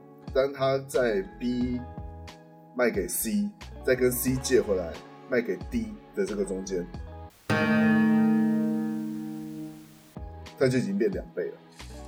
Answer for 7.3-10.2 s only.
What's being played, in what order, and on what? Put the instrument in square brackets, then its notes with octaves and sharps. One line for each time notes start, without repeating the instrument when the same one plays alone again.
[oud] D#3 A3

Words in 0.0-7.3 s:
但他在 B 卖给 C，再跟 C 借回来 卖给 D 的这个中间，